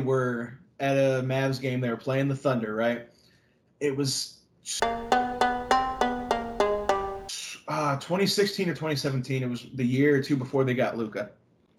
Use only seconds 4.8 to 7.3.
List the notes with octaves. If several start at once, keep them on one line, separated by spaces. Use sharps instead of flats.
A#3
B3
B3
C4
B3
A#3
G#3
G3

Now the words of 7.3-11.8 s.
uh, 2016 or 2017. It was the year or two before they got Luka.